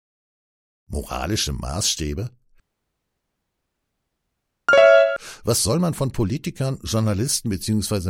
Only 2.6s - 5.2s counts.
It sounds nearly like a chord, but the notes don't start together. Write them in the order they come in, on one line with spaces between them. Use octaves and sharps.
F6 C#5 E5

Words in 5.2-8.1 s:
Was soll man von Politikern, Journalisten bzw.